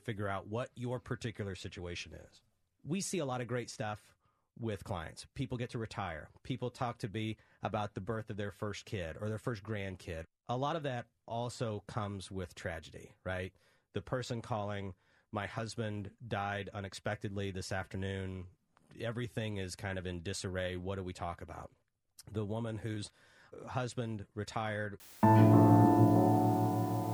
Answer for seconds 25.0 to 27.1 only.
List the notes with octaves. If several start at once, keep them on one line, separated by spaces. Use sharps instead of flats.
A2 A5
A#1
A#1
A#1
A2
A#1
F#3